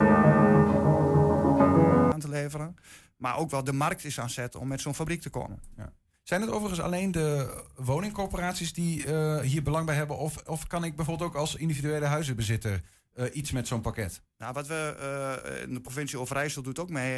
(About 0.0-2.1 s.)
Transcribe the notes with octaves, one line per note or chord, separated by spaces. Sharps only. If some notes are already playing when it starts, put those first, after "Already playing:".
Already playing: D#2 G#2 D#3 A3
D#4
D#3
G#2
E2
F#1
D#3
F#1
E2
F#1
C#3
F#2
E3
B3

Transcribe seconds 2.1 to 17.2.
aan te leveren. Maar ook wel de markt is aan zetten om met zo'n fabriek te komen. Ja. Zijn het overigens alleen de woningcorporaties die uh, hier belang bij hebben? Of, of kan ik bijvoorbeeld ook als individuele huizenbezitter uh, iets met zo'n pakket? Nou, wat we uh, in de provincie Overijssel doet ook mee.